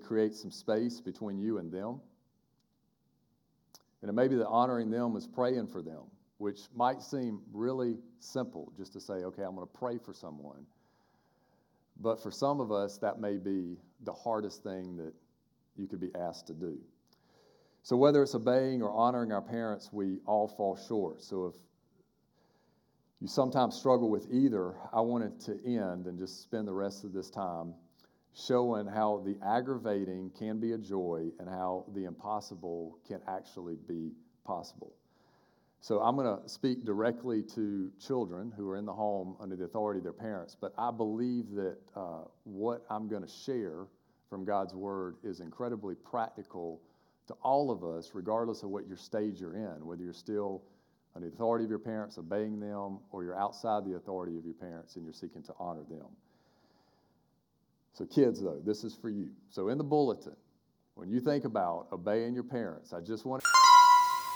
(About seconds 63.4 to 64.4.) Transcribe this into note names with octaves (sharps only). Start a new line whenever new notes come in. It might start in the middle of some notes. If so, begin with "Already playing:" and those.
F6
C6
B5